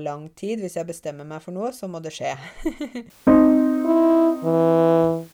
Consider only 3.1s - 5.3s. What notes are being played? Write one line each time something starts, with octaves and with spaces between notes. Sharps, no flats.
C4 D#4
E4
E3